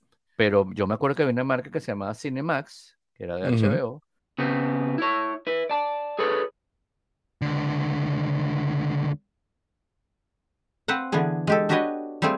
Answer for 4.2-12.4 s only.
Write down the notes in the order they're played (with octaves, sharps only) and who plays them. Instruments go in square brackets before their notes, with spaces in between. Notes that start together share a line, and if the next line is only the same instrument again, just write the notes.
[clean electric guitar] C#3 B3 C4
E4 C#5
E4 B4
D5 A5
G#4 A4 B4 C#5
[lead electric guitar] C#2 D3
[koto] C4 B4 C5 F5 F#5
D3 E3 B3 D4 G#4
G#3 G4 A4
D4 F#4 G4 B4 C#5 D#5
G3 A3 C4 F4 G#4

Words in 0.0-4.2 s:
pero yo me acuerdo que había una marca que se llamaba Cinemax, que era de HBO,